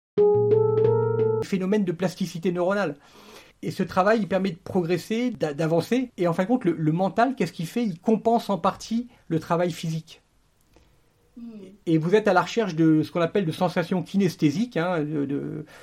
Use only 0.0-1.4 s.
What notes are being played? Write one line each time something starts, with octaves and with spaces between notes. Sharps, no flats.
F#3 G#4
A#2
A#2 A4
A#2
A4
A#2 A#4
A#2
A3 A4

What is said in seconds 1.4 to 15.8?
phénomènes de plasticité neuronale. Et ce travail, il permet de progresser, d'avancer. Et en fin de compte, le, mental, qu'est-ce qu'il fait? Il compense en partie le travail physique. Hmm. Et vous êtes à la recherche de ce qu'on appelle de sensations kinesthésiques, hein, de,